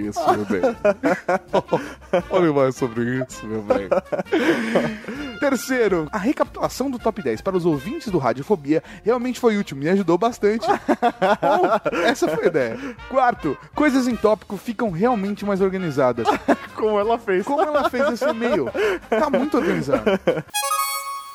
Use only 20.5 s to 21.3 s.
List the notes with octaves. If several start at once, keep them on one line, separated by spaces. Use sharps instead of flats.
G#5
C#5
D#6
C#6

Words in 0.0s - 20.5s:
isso, meu bem. Fale mais sobre isso, meu bem. Terceiro, a recapitulação do top 10 para os ouvintes do Radiofobia realmente foi útil, me ajudou bastante. Bom, essa foi a ideia. Quarto, coisas em tópico ficam realmente mais organizadas. Como ela fez. Como ela fez esse e-mail? Tá muito organizado.